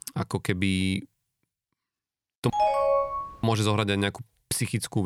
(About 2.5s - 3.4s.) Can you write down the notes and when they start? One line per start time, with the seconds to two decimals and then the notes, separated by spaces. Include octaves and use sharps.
2.53 G#5
2.60 D#5
2.67 C#5
2.74 C#6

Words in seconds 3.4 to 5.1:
môže zohrať aj nejakú psychickú,